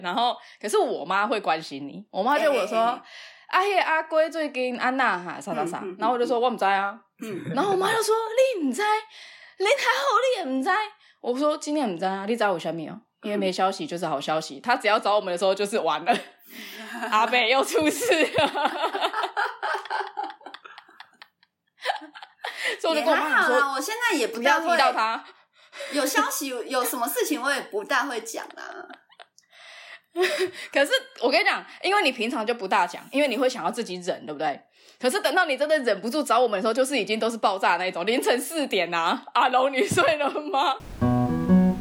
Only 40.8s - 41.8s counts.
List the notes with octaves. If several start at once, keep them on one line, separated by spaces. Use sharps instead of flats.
B2
E3
F#3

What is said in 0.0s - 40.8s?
然后，可是我妈会关心你，我妈就我说。欸欸欸阿黑阿龟最近安娜哈啥啥啥，然后我就说我唔知啊，然后我妈就说你唔知，你还好你也唔知，我说今天唔知啊，你知我下面哦，因为没消息就是好消息，他只要找我们的时候就是完了，阿北又出事了，所以我就跟我妈说，我现在也不要提到他，有消息有什么事情我也不大会讲啊。可是我跟你讲，因为你平常就不大讲，因为你会想要自己忍，对不对？可是等到你真的忍不住找我们的时候，就是已经都是爆炸的那种，凌晨四点呐、啊，阿龙你睡了吗？